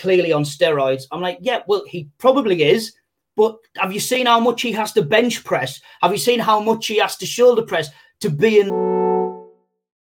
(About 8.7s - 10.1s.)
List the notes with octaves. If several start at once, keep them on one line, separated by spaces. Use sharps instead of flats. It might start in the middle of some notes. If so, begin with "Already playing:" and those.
Already playing: F#3 B3 F#4 A4